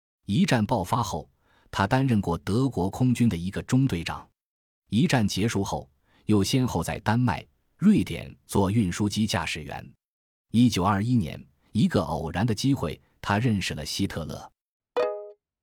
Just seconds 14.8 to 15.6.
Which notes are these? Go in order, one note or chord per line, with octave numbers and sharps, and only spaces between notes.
G#4 B4 D#5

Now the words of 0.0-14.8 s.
一战爆发后，他担任过德国空军的一个中队长。一战结束后，又先后在丹麦、瑞典做运输机驾驶员。1921年，一个偶然的机会，他认识了希特勒。